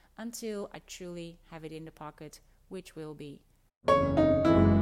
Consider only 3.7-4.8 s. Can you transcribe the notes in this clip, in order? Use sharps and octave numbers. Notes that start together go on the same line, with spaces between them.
F#1 E2 C#3 C#5
D#4
F#1 F#2 E3 G#3 E4